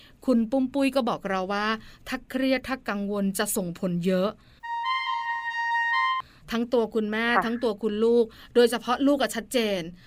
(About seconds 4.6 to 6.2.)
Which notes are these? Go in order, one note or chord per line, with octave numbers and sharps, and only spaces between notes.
A#5
C6
A#5
A#5
A#5
A#5
C6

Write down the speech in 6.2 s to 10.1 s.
ทั้งตัวคุณแม่ค่ะทั้งตัวคุณลูกโดยเฉพาะลูกอะชัดเจน